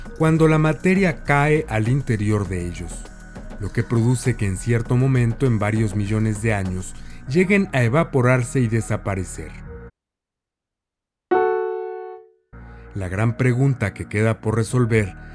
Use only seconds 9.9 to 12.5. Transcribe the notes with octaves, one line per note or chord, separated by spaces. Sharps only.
F#4 A4